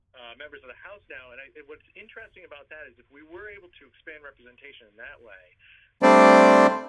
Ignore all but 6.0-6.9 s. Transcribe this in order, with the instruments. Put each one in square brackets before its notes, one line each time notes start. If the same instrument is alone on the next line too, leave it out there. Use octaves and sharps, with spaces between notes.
[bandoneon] G3 A3 C4 D4 C5 D5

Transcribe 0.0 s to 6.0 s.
uh, members of the House now. And I, what's interesting about that is if we were able to expand representation in that way,